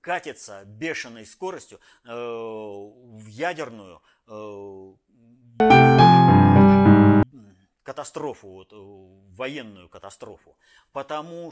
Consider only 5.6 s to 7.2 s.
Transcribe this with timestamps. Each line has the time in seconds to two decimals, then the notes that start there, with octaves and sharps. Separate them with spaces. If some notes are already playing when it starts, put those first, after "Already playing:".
Already playing: A3 F#5
5.70 C3 G5
5.98 F3 G#5
6.28 G2
6.56 G3
6.85 G#2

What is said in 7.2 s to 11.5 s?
катастрофу, вот, военную катастрофу. Потому